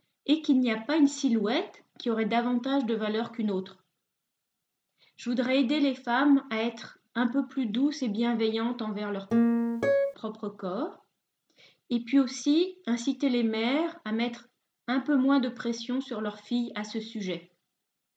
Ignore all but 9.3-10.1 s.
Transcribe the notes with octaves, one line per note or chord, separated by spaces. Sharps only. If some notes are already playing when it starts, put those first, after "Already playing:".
A#3
C#5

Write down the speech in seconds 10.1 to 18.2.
propre corps, et puis aussi inciter les mères à mettre un peu moins de pression sur leurs filles à ce sujet.